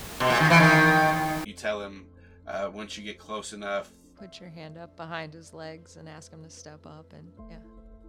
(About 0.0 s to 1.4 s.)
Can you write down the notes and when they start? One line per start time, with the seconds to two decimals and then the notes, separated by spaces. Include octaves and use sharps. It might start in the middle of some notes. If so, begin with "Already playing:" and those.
0.20 B2
0.30 A#2
0.40 D#3
0.50 E3
0.60 D#3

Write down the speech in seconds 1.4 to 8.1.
You tell him uh, once you get close enough, Put your hand up behind his legs and ask him to step up, and yeah.